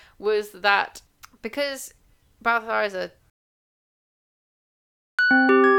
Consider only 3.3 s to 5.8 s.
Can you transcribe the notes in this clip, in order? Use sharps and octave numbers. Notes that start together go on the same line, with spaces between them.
F#6
C4
G4
G#6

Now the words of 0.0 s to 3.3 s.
was that because Balthazar is a